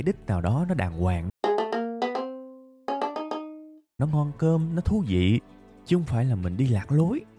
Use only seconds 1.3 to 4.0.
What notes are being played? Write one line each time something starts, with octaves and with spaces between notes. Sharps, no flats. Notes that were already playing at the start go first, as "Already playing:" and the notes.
G#3
A3
A#3
B3
C4
C#4
D4
D#4
D#4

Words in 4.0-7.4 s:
nó ngon cơm, nó thú vị. Chứ không phải là mình đi lạc lối,